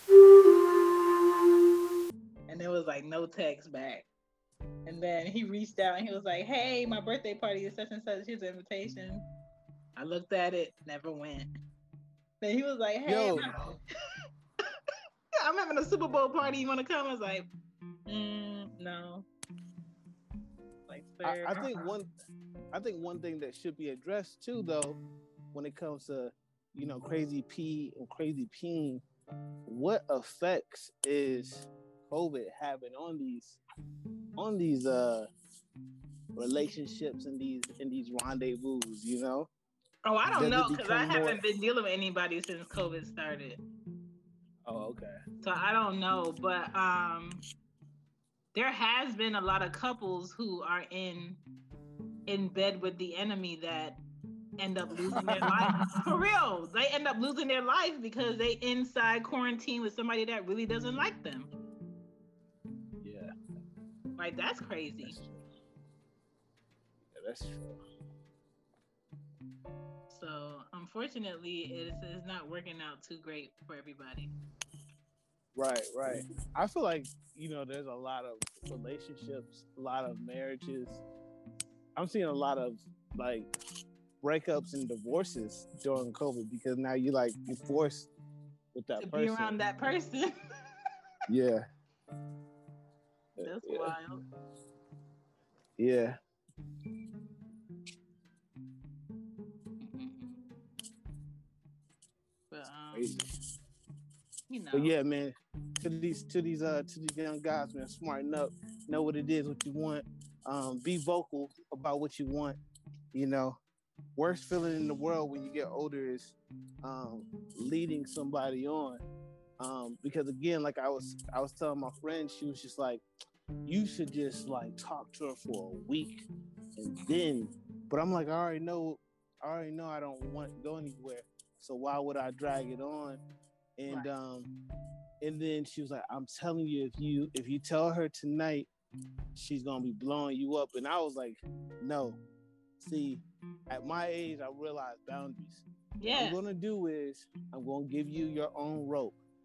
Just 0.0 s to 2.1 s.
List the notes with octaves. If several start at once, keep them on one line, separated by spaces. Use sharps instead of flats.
G4
G4
F4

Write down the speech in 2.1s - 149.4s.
And there was like no text back. And then he reached out and he was like, hey, my birthday party is such and such. Here's an invitation. I looked at it, never went. Then he was like, hey. I'm, I'm having a Super Bowl party. You want to come? I was like, mm, no. Like, I, sir. I think one I think one thing that should be addressed too though when it comes to you know crazy pee and crazy peeing what effects is covid having on these on these uh relationships and these in these rendezvous you know Oh, I don't Does know because I haven't been dealing with anybody since COVID started. oh okay So I don't know, but um there has been a lot of couples who are in in bed with the enemy that end up losing their life. For real. They end up losing their life because they inside quarantine with somebody that really doesn't like them. yeah Like that's crazy. that's true yeah, that's true So unfortunately, it's, it's not working out too great for everybody. Right, right. I feel like you know, there's a lot of relationships, a lot of marriages. I'm seeing a lot of like breakups and divorces during COVID because now you like you're forced with that to person. be around that person. Yeah. That's yeah. wild. Yeah. But um, Crazy. You know, But yeah, man, to these to these uh to these young guys, man, smarten up, know what it is, what you want. Um, be vocal about what you want. You know, worst feeling in the world when you get older is um, leading somebody on. Um, because again, like I was I was telling my friend, she was just like, you should just like talk to her for a week and then. But I'm like, I already know, I already know I don't want to go anywhere. So why would I drag it on? And Right. um, and then she was like, I'm telling you, if you if you tell her tonight, she's gonna be blowing you up. And I was like, no. See, at my age, I realized boundaries. yeah What I'm gonna do is I'm gonna give you your own rope.